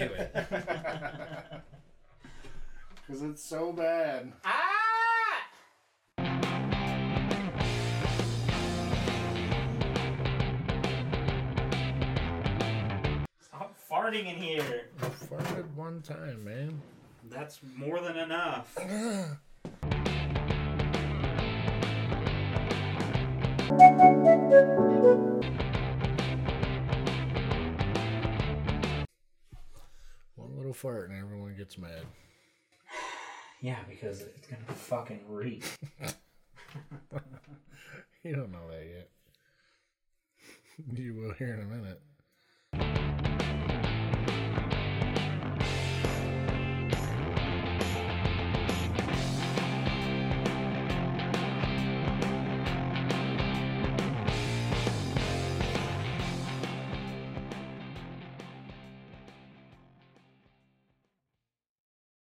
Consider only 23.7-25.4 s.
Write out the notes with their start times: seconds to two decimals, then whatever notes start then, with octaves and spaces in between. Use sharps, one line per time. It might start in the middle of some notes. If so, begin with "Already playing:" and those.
Already playing: D3 A3 C#4 F#4
23.79 F#5
23.99 D3 A3 C#4 F#4 F#5
24.25 E5
24.51 C#5
24.77 B2 A3 D4 F#4 A4
25.03 B4